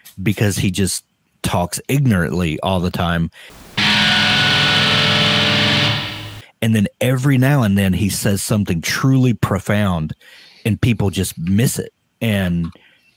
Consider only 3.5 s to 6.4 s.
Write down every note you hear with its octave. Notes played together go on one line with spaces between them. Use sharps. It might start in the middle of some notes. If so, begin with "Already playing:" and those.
G#2 D3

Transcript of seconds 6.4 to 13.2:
and then every now and then he says something truly profound and people just miss it. And